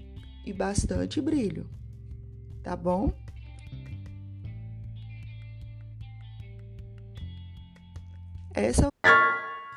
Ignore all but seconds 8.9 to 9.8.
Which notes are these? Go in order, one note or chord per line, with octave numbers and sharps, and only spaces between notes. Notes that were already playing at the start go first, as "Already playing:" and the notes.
C#6 F6 G#6 A6 B6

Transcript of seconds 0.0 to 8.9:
e bastante brilho. Tá bom? Essa